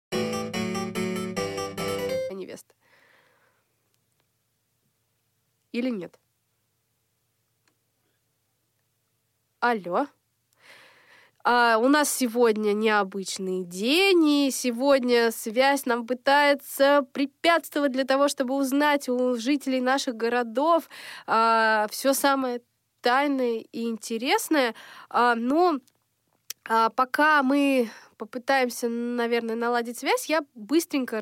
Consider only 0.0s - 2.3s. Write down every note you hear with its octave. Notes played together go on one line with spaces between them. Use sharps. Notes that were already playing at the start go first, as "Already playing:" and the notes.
A2 E3 G3 F#4
G4
A2 F#3 F#4
G4
A2 F#3 A4
A4
G2 E3 G3 G4
G4
G2 E3 G3 A4
A4
B4
C5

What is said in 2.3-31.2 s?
и невесты? Или нет? Алло. А, у нас сегодня необычный день, и сегодня связь нам пытается препятствовать для того, чтобы узнать у жителей наших городов все самое тайное и интересное. А, но а, пока мы попытаемся, наверное, наладить связь, я быстренько